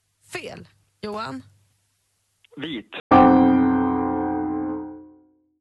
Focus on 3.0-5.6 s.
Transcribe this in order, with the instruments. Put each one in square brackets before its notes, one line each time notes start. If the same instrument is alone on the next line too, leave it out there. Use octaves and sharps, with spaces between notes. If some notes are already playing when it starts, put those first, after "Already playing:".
[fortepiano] B1 F2 C4 F#5 G5 D6